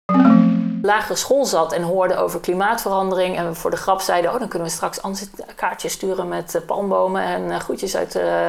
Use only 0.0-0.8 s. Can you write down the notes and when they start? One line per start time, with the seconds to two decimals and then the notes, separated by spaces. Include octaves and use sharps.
0.09 F#3
0.14 C4
0.20 B3
0.25 A3
0.30 F3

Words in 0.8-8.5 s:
lagere school zat en hoorde over klimaatverandering en we voor de grap zeiden, oh dan kunnen we straks anders een kaartje sturen met eh, palmbomen en eh, groetjes uit eh,